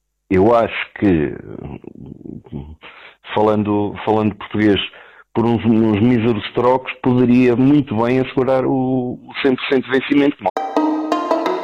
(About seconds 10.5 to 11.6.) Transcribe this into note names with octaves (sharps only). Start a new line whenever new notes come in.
G5
D#4
F4
E4
F#3